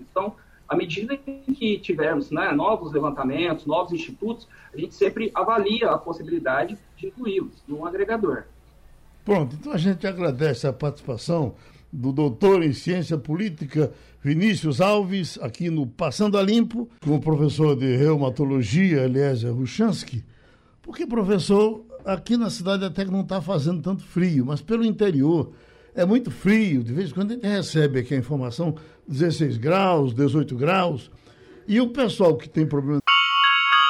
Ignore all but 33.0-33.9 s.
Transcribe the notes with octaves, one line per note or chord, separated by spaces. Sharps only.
C#6 E6 F6 C#7 F7 F#7
G#6 F#7
D#6 F6 G#6 F#7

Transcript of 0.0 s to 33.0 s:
Então, à medida que tivermos né, novos levantamentos, novos institutos, a gente sempre avalia a possibilidade de incluí-los num agregador. Pronto, então a gente agradece a participação do doutor em ciência política Vinícius Alves, aqui no Passando a Limpo, com o professor de reumatologia Eliezer Ruchansky, porque, professor, aqui na cidade até que não está fazendo tanto frio, mas pelo interior é muito frio, de vez em quando a gente recebe aqui a informação 16 graus, 18 graus, e o pessoal que tem problema